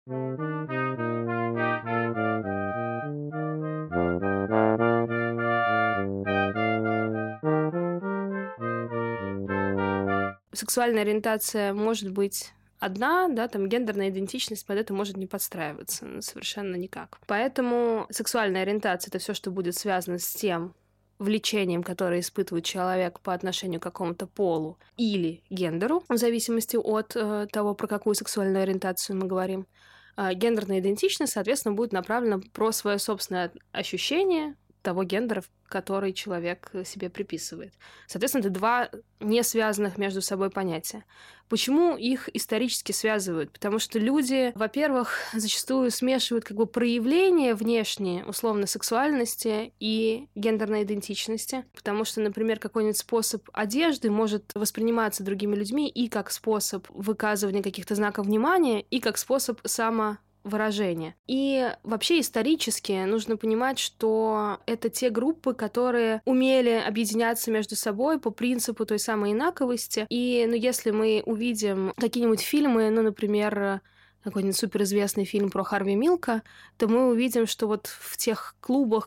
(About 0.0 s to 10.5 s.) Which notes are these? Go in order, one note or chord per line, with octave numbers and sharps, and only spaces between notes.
C3 A3
D#3 D4
C3 D#4
A#2 D#4
F4
D#4 G4
A#2 F4 A4
A2 D5 F5
G2 D#5 G5
A#2
D3
D#3 D5 F5
C5 D#5
F2 D5 F5
G2 D#5 G5
A2 D5 F5
A#2 D5 F5
A#2 D5 F5
D5 F5
A2
G2
G2 D#5 G5
A2 D5 F5
D5 F5
D#5 G5
D#3 G4 A#4
F3 F4 A4
G3 G4 A#4
A4 C5
A#2 C5 D#5
A#2 A#4 D5
G2
G2 A4 C5
G4 A#4
D5 F5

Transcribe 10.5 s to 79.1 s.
Сексуальная ориентация может быть одна, да, там гендерная идентичность под это может не подстраиваться ну, совершенно никак. Поэтому сексуальная ориентация это все, что будет связано с тем влечением, которое испытывает человек по отношению к какому-то полу или гендеру, в зависимости от э, того, про какую сексуальную ориентацию мы говорим. А, гендерная идентичность, соответственно, будет направлена про свое собственное ощущение того гендера, который человек себе приписывает. Соответственно, это два не связанных между собой понятия. Почему их исторически связывают? Потому что люди, во-первых, зачастую смешивают как бы проявления внешние, условно, сексуальности и гендерной идентичности. Потому что, например, какой-нибудь способ одежды может восприниматься другими людьми и как способ выказывания каких-то знаков внимания, и как способ само выражения. И вообще исторически нужно понимать, что это те группы, которые умели объединяться между собой по принципу той самой инаковости. И ну, если мы увидим какие-нибудь фильмы, ну, например, какой-нибудь суперизвестный фильм про Харви Милка, то мы увидим, что вот в тех клубах,